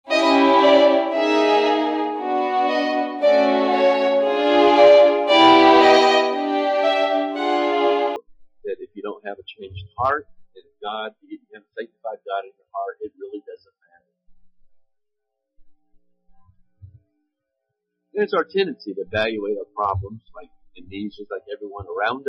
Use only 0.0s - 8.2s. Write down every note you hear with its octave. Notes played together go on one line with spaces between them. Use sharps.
C#4 E4 G4 D#5
D5
A#3 D#4 G#4 E5
B3 D4 F#4
D#5
A3 C#4 F#4 A4 D5
C#5
D4 F4 G#4
D5
B3 E4 G4 D5
D#5
D4 G4
E5
D4 F4 G#4 F#5